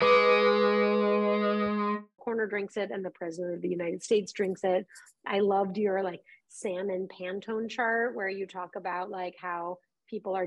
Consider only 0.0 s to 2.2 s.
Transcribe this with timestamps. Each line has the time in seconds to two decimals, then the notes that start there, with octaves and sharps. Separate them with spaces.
0.02 G#3 B4 D6